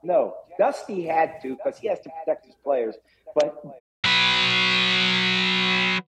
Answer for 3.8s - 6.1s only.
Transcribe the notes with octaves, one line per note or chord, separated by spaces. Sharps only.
F#3 B4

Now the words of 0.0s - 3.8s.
No. Dusty had to because he has to protect his players, but